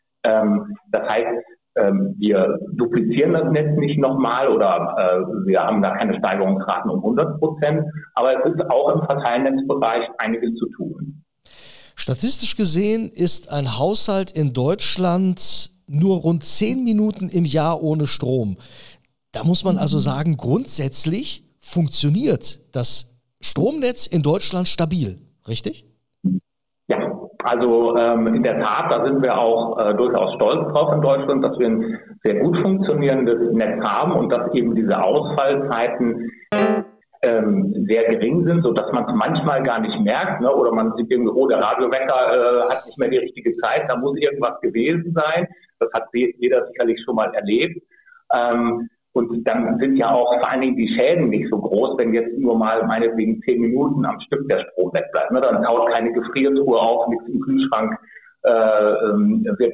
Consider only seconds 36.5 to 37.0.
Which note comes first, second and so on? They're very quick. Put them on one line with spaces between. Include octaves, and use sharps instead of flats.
G#3 C5 G4 A3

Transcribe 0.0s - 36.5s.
Ähm, das heißt, wir duplizieren das Netz nicht nochmal oder äh, wir haben da keine Steigerungsraten um 100 Prozent, aber es ist auch im Verteilnetzbereich einiges zu tun. Statistisch gesehen ist ein Haushalt in Deutschland nur rund zehn Minuten im Jahr ohne Strom. Da muss man also sagen, grundsätzlich funktioniert das Stromnetz in Deutschland stabil, richtig? Also ähm, in der Tat, da sind wir auch äh, durchaus stolz drauf in Deutschland, dass wir ein sehr gut funktionierendes Netz haben und dass eben diese Ausfallzeiten